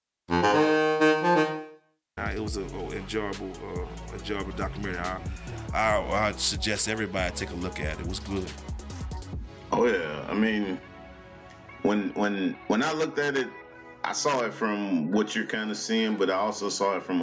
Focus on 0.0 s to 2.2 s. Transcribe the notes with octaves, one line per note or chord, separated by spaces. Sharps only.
F2
G#2
D#3
D#3
F3
D#3